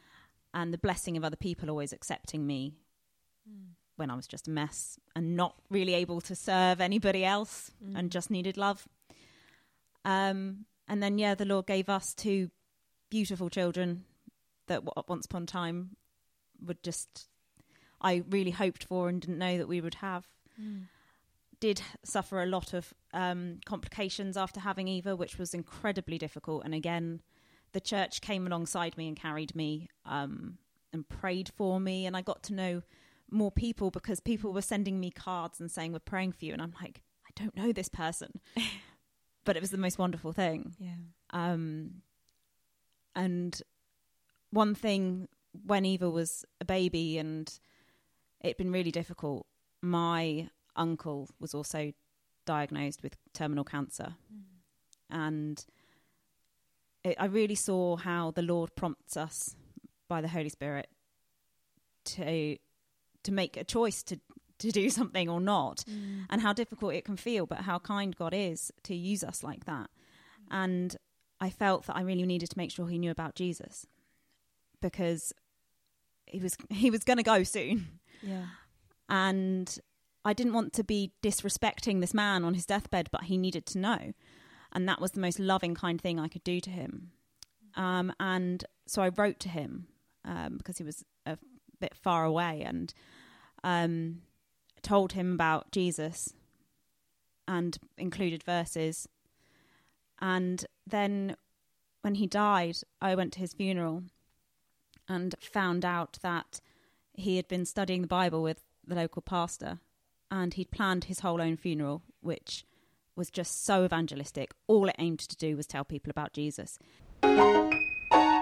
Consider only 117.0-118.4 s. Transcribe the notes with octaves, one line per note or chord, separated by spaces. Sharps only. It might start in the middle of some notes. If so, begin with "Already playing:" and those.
C#4 F#4 G#4
G#3 F#5 A#5 C6
D#4
D#7
D#4 C#5 F#5 A5 A#5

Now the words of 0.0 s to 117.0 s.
And the blessing of other people always accepting me when I was just a mess and not really able to serve anybody else and just needed love. Um, and then, yeah, the Lord gave us two beautiful children that once upon a time would just, I really hoped for and didn't know that we would have. Did suffer a lot of um, complications after having Eva, which was incredibly difficult. And again, the church came alongside me and carried me um, and prayed for me. And I got to know more people because people were sending me cards and saying, We're praying for you. And I'm like, I don't know this person. but it was the most wonderful thing. yeah, Um, and one thing when Eva was a baby and it'd been really difficult, my uncle was also diagnosed with terminal cancer. Mm. And it, I really saw how the Lord prompts us by the Holy Spirit to to make a choice to to do something or not, mm. and how difficult it can feel, but how kind God is to use us like that. Mm. And I felt that I really needed to make sure he knew about Jesus because he was he was going to go soon, Yeah. and I didn't want to be disrespecting this man on his deathbed, but he needed to know, and that was the most loving, kind thing I could do to him. Um, and so I wrote to him um, because he was a bit far away, and um, told him about Jesus, and included verses. And then, when he died, I went to his funeral and found out that he had been studying the Bible with the local pastor and he'd planned his whole own funeral, which was just so evangelistic. All it aimed to do was tell people about Jesus.